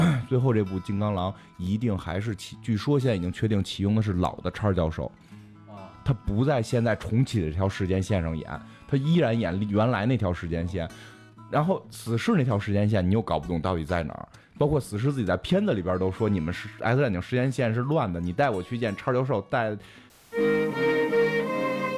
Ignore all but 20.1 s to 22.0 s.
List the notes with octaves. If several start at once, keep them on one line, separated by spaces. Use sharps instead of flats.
D#3 G#3 C4 D#4 A#4
C#3 F3 C4 D#4 A#4
D#3 G#3 C#4 A#4
C#3 G3 A#3 D#4 C5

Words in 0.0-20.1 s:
最后这部《金刚狼》一定还是启，据说现在已经确定启用的是老的叉教授，啊，他不在现在重启的这条时间线上演，他依然演原来那条时间线，然后死侍那条时间线你又搞不懂到底在哪儿。包括死侍自己在片子里边都说，你们是 X 战警时间线是乱的，你带我去见超教授，带